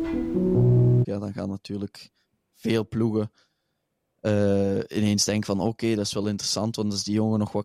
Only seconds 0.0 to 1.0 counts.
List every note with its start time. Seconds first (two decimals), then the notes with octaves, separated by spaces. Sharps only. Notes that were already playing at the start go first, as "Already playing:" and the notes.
Already playing: E4
0.13 B3
0.34 F#3
0.54 B2
0.76 E4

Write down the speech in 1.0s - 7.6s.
Ja, dan gaan natuurlijk veel ploegen eh, ineens denken van oké, dat is wel interessant, want als die jongen nog wat